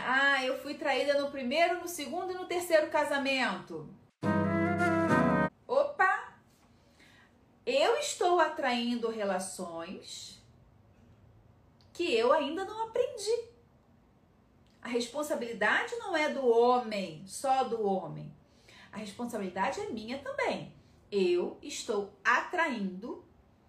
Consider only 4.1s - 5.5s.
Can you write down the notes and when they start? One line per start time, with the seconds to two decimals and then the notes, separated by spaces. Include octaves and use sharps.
4.23 G2 E3 G#3 C#4 D#4
4.45 E4
4.66 F4
4.78 F4
4.87 E4
5.08 D#2 C#3 F#3 B3 D#4
5.19 E4
5.30 D#4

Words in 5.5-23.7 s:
Opa! Eu estou atraindo relações que eu ainda não aprendi. A responsabilidade não é do homem, só do homem. A responsabilidade é minha também. Eu estou atraindo